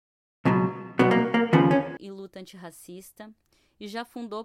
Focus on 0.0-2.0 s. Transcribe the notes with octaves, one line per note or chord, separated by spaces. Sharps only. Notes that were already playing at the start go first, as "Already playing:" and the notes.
C#2 B2 F#3
C2 B2 F#3 B3
A#3
A#3
D#2 C#3 F3 B3
C#4